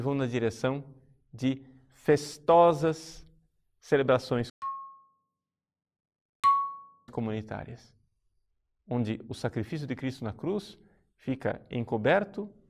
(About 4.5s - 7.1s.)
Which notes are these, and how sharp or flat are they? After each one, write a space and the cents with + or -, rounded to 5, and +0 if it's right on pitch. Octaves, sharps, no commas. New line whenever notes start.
C#6 -35
C#6 +5